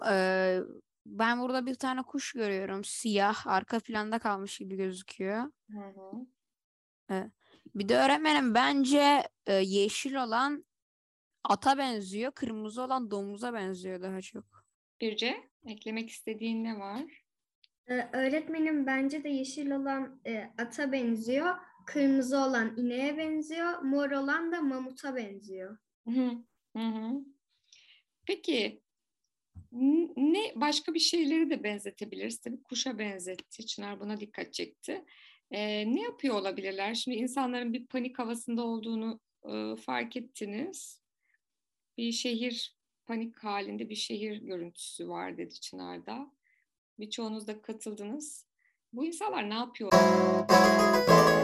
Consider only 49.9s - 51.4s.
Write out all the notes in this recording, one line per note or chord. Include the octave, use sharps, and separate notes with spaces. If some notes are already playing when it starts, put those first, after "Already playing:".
G#2 F#3 C#4 E4
G#2 F#3 C#4 E4 F#4
G#4
G#4
B4
A1 A2 G#3 B3 C#5
D5
C#5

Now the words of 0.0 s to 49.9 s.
e, ben burada bir tane kuş görüyorum. Siyah arka planda kalmış gibi gözüküyor. Hı hı. Bir de öğretmenim bence e, yeşil olan ata benziyor. Kırmızı olan domuza benziyor daha çok. Birce, eklemek istediğin ne var? Ee, öğretmenim bence de yeşil olan e, ata benziyor. Kırmızı olan ineğe benziyor. Mor olan da mamuta benziyor. Hı hı. Peki ne başka bir şeyleri de benzetebiliriz. Tabii kuşa benzetti. Çınar buna dikkat çekti. Ee, ne yapıyor olabilirler? Şimdi insanların bir panik havasında olduğunu e, fark ettiniz. Bir şehir panik halinde bir şehir görüntüsü var dedi Çınar'da. Birçoğunuz da katıldınız. Bu insanlar ne yapıyor